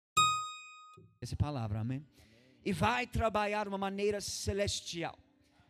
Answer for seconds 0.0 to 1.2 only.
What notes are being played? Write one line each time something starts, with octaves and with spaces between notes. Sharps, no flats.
D#6